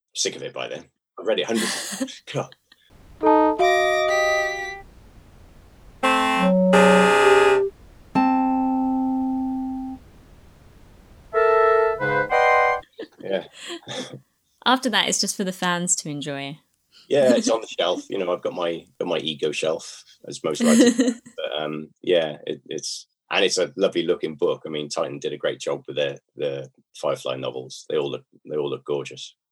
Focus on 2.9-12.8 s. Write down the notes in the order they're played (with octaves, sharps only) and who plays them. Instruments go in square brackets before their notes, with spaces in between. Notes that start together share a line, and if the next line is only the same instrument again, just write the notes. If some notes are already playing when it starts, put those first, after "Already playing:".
[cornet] D#4 [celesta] A4 A5
[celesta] F#4 F5 [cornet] D#5 [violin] D6 A#6
[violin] G4 B6
[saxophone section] A3 C4
[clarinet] F#3
[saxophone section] C3 D4 G#4
[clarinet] G4
[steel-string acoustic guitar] C4 A5
[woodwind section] A4 A#4 E5 A5
G#2 C#3 B4 C5
B4 D5 D#5 F#5 G5 C6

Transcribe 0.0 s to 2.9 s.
sick of it by then. I've read it hundreds. God,